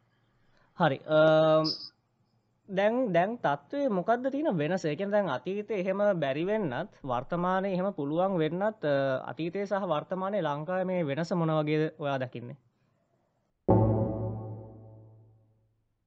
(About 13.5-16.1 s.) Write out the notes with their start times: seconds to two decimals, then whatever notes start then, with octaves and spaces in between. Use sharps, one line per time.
13.69 B1 A2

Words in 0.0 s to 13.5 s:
හරි. දැන් දැන් තත්ත්වය මොකක්ද තියෙන වෙනස? එකෙන් දැන් අතීතය එහෙම බැරිවෙන්නත් වර්තමානය එහෙම පුළුවන් වෙන්නත් අතීතය සහ වර්තමානය ලංකාව මේ වෙනස මොනවගේ ඔයා දකින්නේ?